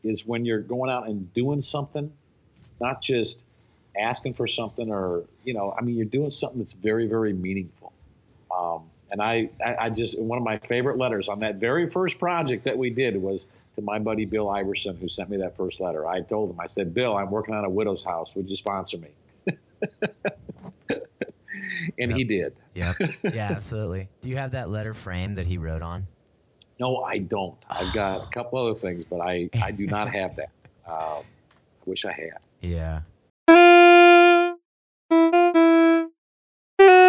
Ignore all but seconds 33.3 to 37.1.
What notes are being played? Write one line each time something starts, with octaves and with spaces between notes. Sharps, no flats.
E4
F4
E4
F4
E4
G4
F#4